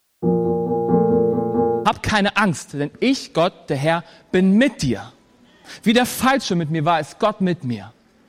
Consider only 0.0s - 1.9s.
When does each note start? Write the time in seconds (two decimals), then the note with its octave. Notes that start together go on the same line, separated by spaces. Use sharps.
0.22 A#2 F3
0.45 A#2
0.66 A#2
0.88 A#2 F3 A3
1.10 A#2
1.32 A#2
1.54 A#2